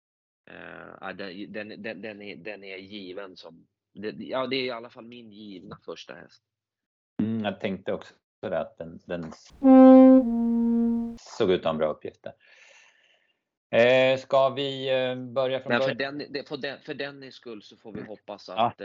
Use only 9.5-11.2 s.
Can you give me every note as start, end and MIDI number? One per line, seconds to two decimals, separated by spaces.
9.63 10.17 60
10.21 11.14 58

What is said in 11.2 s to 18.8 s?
såg ut att ha en bra uppgift där. Eh, ska vi eh, börja från början? För, den, för, den, för den skull så får vi hoppas att, ja.